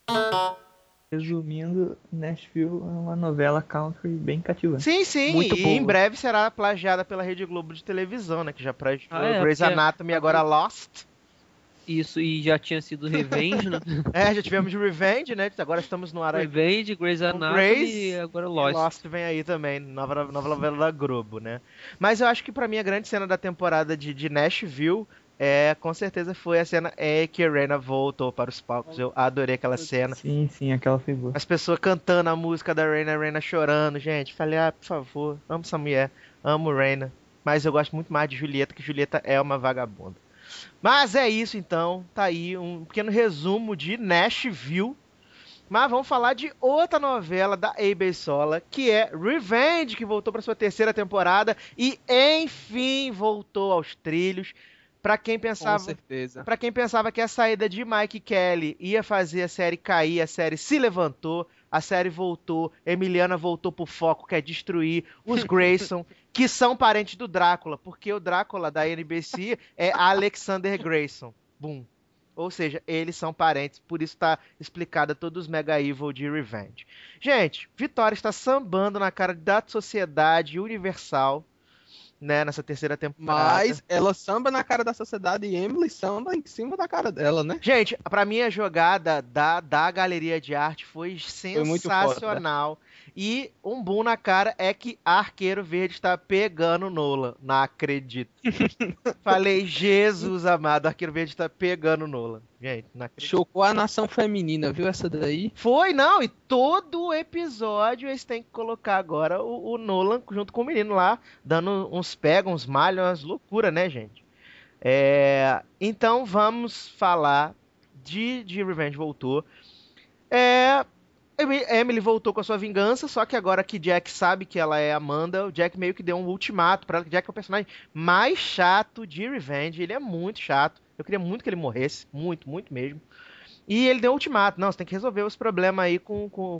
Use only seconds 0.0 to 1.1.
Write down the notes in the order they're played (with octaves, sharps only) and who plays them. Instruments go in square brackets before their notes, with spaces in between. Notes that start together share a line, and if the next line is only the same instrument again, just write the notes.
[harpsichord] A#3
A3
F#3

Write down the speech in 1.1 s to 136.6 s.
resumindo, Nashville é uma novela country bem cativante. Sim, sim, Muito e boa. em breve será plagiada pela Rede Globo de televisão, né? Que já plagiou Ah, é, Grey's Anatomy e agora Lost. Isso, e já tinha sido Revenge, né? É, já tivemos Revenge, né? Agora estamos no ar aí. Revenge, Grey's Anatomy Grace e agora E Lost. Lost vem aí também, nova, nova novela da Globo, né? Mas eu acho que pra mim a grande cena da temporada de, de Nashville é, com certeza foi a cena é que a Rena voltou para os palcos. Eu adorei aquela cena. Sim, sim, aquela foi boa. As pessoas cantando a música da Reina, a Reina chorando, gente. Falei, ah, por favor, amo essa mulher, amo Reina. Mas eu gosto muito mais de Julieta, que Julieta é uma vagabunda. Mas é isso então, tá aí um pequeno resumo de Nashville. Mas vamos falar de outra novela da A.B. Sola, que é Revenge, que voltou para sua terceira temporada e enfim voltou aos trilhos. Pra quem Com pensava, certeza. Pra quem pensava que a saída de Mike Kelly ia fazer a série cair, a série se levantou, a série voltou, Emiliana voltou pro foco, que é destruir os Grayson, que são parentes do Drácula, porque o Drácula da NBC é Alexander Grayson. Bum. Ou seja, eles são parentes, por isso tá explicada todos os Mega Evil de Revenge. Gente, Vitória está sambando na cara da sociedade universal, né, nessa terceira temporada. Mas ela samba na cara da sociedade e Emily samba em cima da cara dela, né? Gente, pra mim a jogada da, da galeria de arte foi muito sensacional. E um boom na cara é que Arqueiro Verde está pegando Nola. Não acredito. Falei, Jesus amado, Arqueiro Verde está pegando Nola. Gente, acredito. Chocou a nação feminina, viu essa daí? Foi, não, e todo episódio eles têm que colocar agora o, o Nolan junto com o menino lá, dando uns pega, uns malhos, umas loucuras, né, gente? É, então vamos falar de, de Revenge voltou. É, Emi- Emily voltou com a sua vingança, só que agora que Jack sabe que ela é Amanda, o Jack meio que deu um ultimato pra ela, que Jack é o personagem mais chato de Revenge, ele é muito chato. Eu queria muito que ele morresse, muito, muito mesmo. E ele deu um ultimato, não, você tem que resolver os problemas aí com, com,